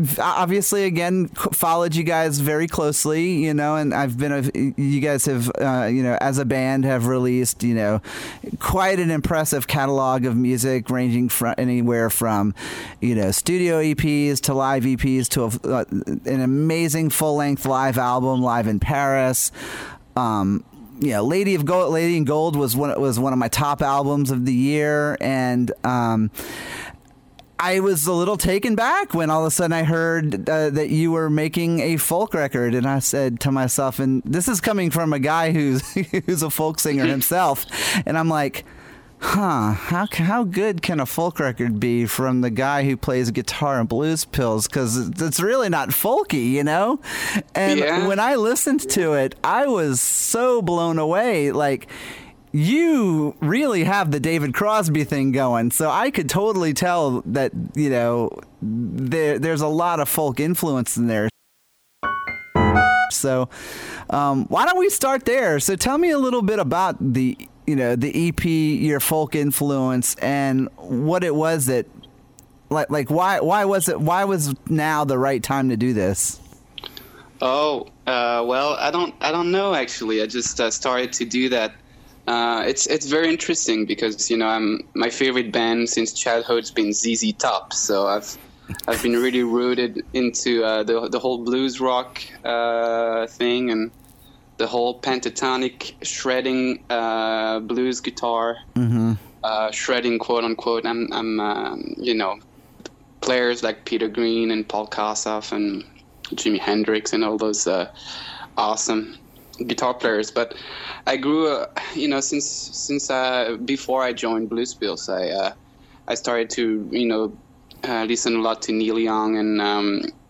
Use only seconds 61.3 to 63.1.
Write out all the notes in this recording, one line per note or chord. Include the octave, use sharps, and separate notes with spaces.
C#6 F#6
C7
F1 G#2 B5
F#5 D#6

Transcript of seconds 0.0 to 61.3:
obviously again followed you guys very closely, you know, and I've been a, you guys have uh, you know as a band have released you know quite an impressive catalog of music ranging from anywhere from you know studio EPs to live EPs to a, uh, an amazing full length live album live in Paris. Um, Lady of Gold, Lady in Gold was one was one of my top albums of the year, and um, I was a little taken back when all of a sudden I heard uh, that you were making a folk record, and I said to myself, and this is coming from a guy who's who's a folk singer himself, and I'm like. Huh? How how good can a folk record be from the guy who plays guitar and blues pills? Because it's really not folky, you know. And Yeah. when I listened to it, I was so blown away. Like you really have the David Crosby thing going. So I could totally tell that, you know, there there's a lot of folk influence in there.